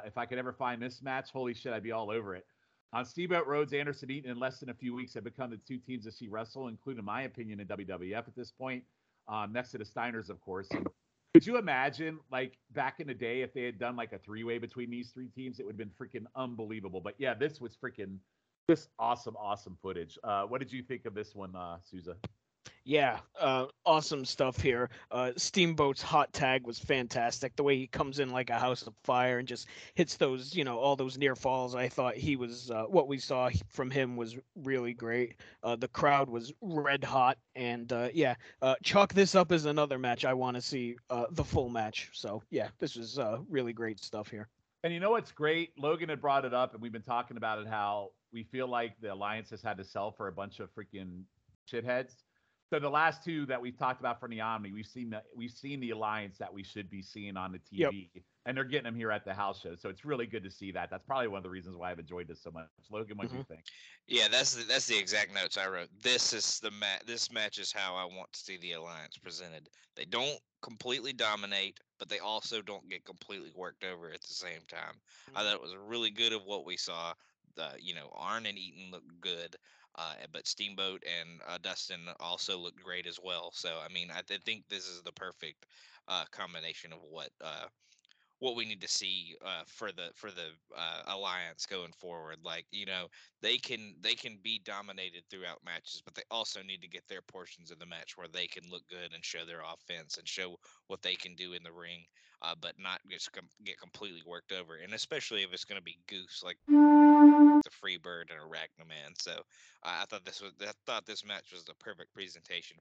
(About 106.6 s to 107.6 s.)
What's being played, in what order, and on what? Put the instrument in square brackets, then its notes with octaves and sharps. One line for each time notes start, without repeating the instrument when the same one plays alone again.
[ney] D4